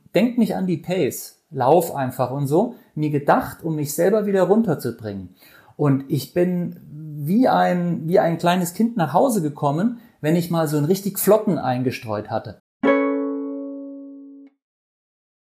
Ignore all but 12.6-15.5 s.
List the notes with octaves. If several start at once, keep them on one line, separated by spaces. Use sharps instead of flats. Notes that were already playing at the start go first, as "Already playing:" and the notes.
C#4 A4 B4 C#5